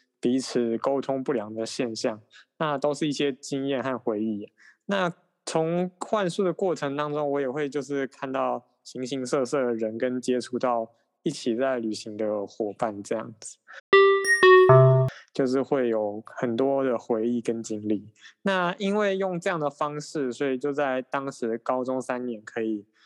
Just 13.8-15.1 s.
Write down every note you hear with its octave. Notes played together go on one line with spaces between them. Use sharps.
G4
A#6
F#4
C3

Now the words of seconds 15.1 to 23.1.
就是会有很多的回忆跟经历。那因为用这样的方式，所以就在当时高中三年可以。